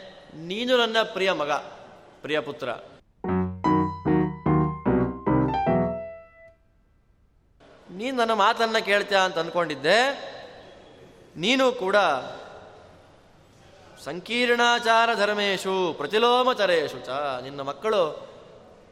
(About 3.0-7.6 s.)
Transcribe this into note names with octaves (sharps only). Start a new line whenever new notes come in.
F#2 F#3
F#2 D#3 F#3 B5
D#2 D#3 F#3
D#2 D#3 F#3 C6
C2 B2 F#3
C2 C3 D#3 B5
A5
G5
E2 B2 F#3 E5